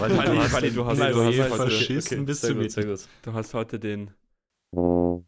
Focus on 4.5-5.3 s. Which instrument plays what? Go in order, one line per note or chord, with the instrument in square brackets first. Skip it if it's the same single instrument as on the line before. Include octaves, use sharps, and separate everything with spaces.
[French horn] F2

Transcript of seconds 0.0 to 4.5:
Weil Wally, du hast, Wally, du hast- Nein, du hast heute- verschissen Okay, bist sehr du gut. Du hast heute den